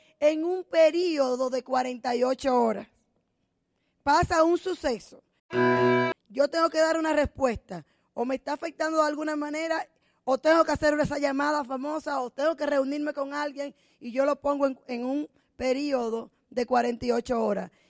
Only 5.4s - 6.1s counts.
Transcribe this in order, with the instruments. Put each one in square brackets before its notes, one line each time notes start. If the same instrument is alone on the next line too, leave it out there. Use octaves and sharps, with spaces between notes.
[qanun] B2 [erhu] E4
[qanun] B2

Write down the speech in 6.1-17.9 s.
Yo tengo que dar una respuesta. O me está afectando de alguna manera, o tengo que hacer esa llamada famosa, o tengo que reunirme con alguien y yo lo pongo en, un periodo de 48 horas.